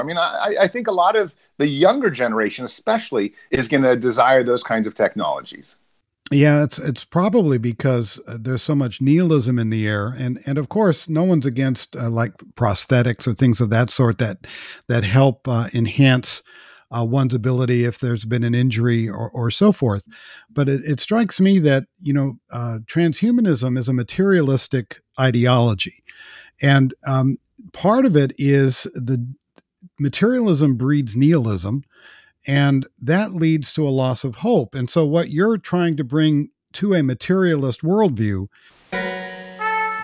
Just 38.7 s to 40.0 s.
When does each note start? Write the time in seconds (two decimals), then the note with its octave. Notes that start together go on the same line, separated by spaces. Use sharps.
38.93 F#3 A#4 B4
39.60 A4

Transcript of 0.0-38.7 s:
I mean, I, I think a lot of the younger generation, especially, is going to desire those kinds of technologies. Yeah, it's it's probably because uh, there's so much nihilism in the air, and and of course, no one's against uh, like prosthetics or things of that sort that that help uh, enhance uh, one's ability if there's been an injury or, or so forth. But it, it, strikes me that you know uh, transhumanism is a materialistic ideology, and um, part of it is the materialism breeds nihilism, and that leads to a loss of hope. And so, what you're trying to bring to a materialist worldview